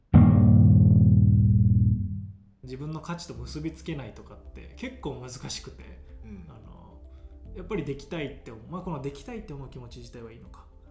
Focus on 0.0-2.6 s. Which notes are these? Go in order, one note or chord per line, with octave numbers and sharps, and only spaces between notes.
D#1 G2 D#3 A#3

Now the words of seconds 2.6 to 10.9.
自分の価値と結びつけないとかって結構難しくてうん。うんあのやっぱりできたいって思う、まあ、このできたいって思う気持ち自体はいいのか。